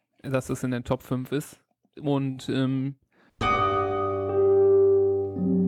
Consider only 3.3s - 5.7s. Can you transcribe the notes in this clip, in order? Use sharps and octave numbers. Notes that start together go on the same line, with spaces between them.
G2 F#4 D6 D#6
G4
F#3 C4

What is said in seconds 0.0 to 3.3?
dass es in den Top 5 ist. Und ähm,